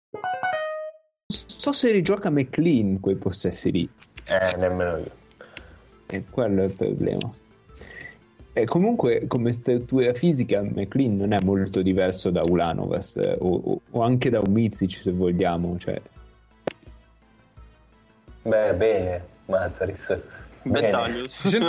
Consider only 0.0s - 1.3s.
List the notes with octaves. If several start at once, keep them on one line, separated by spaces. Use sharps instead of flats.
G#4
F#5
C5
F#5
D#5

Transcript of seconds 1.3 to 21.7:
so se rigioca McLean quei possessi lì. Eh, nemmeno io. E quello è il problema. E comunque, come struttura fisica, McLean non è molto diverso da Ulanovas eh, o, o- anche da Umizic, se vogliamo. Cioè, Beh, bene, Mazzaris. Bel Bene. taglio. Ti sento